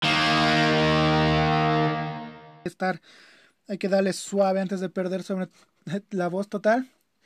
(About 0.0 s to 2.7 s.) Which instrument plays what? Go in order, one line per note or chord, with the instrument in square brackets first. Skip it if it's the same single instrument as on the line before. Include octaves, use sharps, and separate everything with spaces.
[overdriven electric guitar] D#3 A#3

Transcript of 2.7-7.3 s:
estar, hay que darle suave antes de perder sobre la voz total.